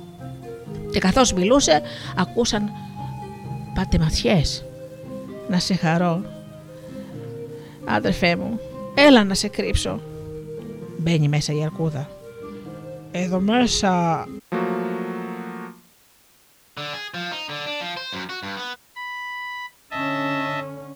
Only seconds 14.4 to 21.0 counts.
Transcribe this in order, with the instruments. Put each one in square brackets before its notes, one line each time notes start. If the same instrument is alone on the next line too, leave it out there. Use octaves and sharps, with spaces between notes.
[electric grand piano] F3 F#3 A3 A#3 F#4
[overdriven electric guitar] D3
G#4
F3
D#4
D3
D4
F3
C5
F#2
F#4
G2
B3
[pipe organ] B5
[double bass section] D3 C#4 [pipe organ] D#5 E5 A5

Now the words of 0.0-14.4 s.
Και καθώς μιλούσε, ακούσαν πατεματιές. Να σε χαρώ. Άδερφέ μου, έλα να σε κρύψω. Μπαίνει μέσα η αρκούδα. Εδώ μέσα